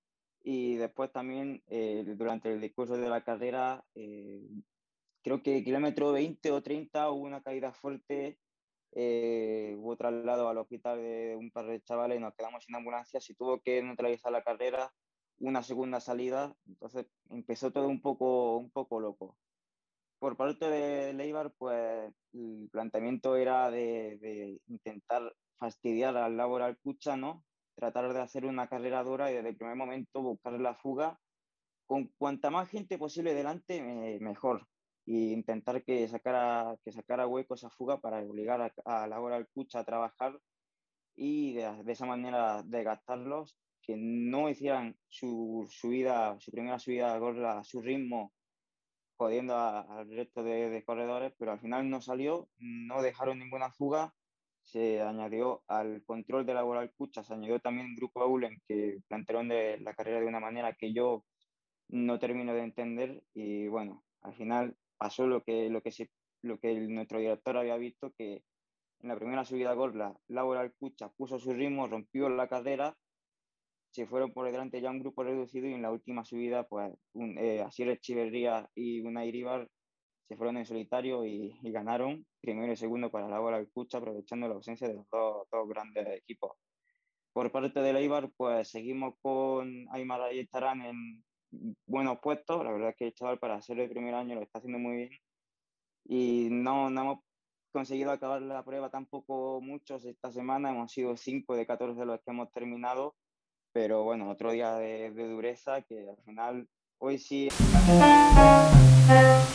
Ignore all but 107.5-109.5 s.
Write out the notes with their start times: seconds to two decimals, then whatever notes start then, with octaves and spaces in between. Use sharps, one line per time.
107.60 G3
107.74 F#3
107.87 F3
107.99 E3 D4
108.32 E3
108.36 D#3 C#4
108.72 C3
109.09 C4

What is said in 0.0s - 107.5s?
Y después también, eh, durante el discurso de la carrera, eh, creo que kilómetro 20 o 30 hubo una caída fuerte, eh, hubo traslado al hospital de un par de chavales y nos quedamos sin ambulancia. Se tuvo que neutralizar la carrera una segunda salida, entonces empezó todo un poco, un poco loco. Por parte de Leibar, pues el planteamiento era de, intentar fastidiar al laboral Cucha, ¿no? Tratar de hacer una carrera dura y desde el primer momento buscar la fuga con cuanta más gente posible delante, mejor. Y intentar que sacara, que sacara hueco esa fuga para obligar a, a Laboral Cucha a trabajar y de, de esa manera desgastarlos que no hicieran su subida, su primera subida a su ritmo, jodiendo al resto de, corredores, pero al final no salió, no dejaron ninguna fuga, se añadió al control de la bola cucha, se añadió también un grupo Aulen que plantearon de la carrera de una manera que yo no termino de entender y bueno, al final pasó lo que, lo que, se, lo que nuestro director había visto, que en la primera subida a Gorla, Laura Cucha puso su ritmo, rompió la carrera se fueron por delante ya un grupo reducido y en la última subida, pues, un, eh, Asier Echeverría y una Iribar se fueron en solitario y, ganaron primero y segundo para el Agua Cucha, aprovechando la ausencia de los dos, dos, grandes equipos. Por parte del Eibar, pues seguimos con Aymar y estarán en buenos puestos. La verdad es que el chaval para ser el primer año lo está haciendo muy bien. Y no, no hemos conseguido acabar la prueba tampoco muchos esta semana. Hemos sido 5 de 14 de los que hemos terminado. Pero bueno, otro día de, de dureza que al final Hoy sí